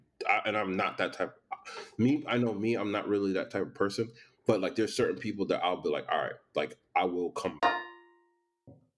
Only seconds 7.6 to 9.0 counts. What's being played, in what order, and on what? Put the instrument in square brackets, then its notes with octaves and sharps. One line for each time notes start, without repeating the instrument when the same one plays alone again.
[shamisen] F4 [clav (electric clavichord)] A#5